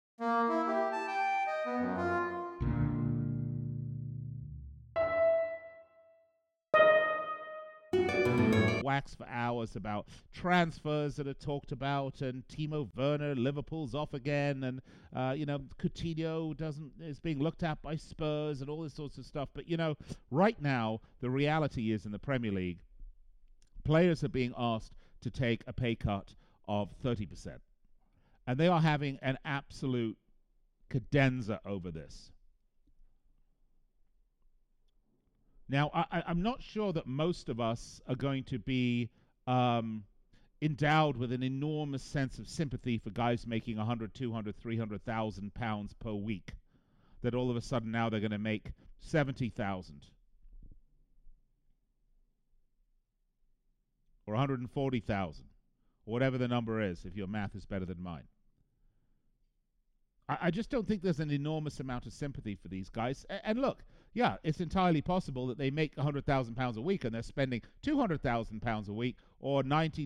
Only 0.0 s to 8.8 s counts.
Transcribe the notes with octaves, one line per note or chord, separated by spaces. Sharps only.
A#3
E4
G4
A5
G5
D#5
B3
F#2
F4
C#2 A#2 D3
E5
D#5
F#4
D5
B2
A2
C#5
D5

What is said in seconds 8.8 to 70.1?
wax for hours about transfers that are talked about and Timo Werner, Liverpool's off again, and uh, you know, Coutinho doesn't is being looked at by Spurs and all this sorts of stuff. But you know, right now the reality is in the Premier League, players are being asked to take a pay cut of 30%. And they are having an absolute cadenza over this. Now, I, I'm not sure that most of us are going to be um, endowed with an enormous sense of sympathy for guys making 100, 200, 300,000 pounds per week. That all of a sudden now they're going to make 70,000 or 140,000 or whatever the number is if your math is better than mine. I, I just don't think there's an enormous amount of sympathy for these guys. A- and look, yeah, it's entirely possible that they make hundred thousand pounds a week and they're spending two hundred thousand pounds a week or ninety